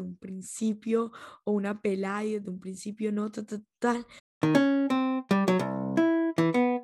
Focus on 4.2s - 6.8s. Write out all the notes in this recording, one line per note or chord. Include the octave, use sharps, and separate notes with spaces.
D#3
C#4
C4
G3
F#3
C2
E4
E3
B3